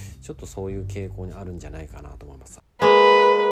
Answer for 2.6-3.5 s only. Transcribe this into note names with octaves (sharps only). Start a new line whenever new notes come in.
G#3 A#3 B4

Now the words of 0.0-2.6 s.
ちょっとそういう傾向にあるんじゃないかなと思います。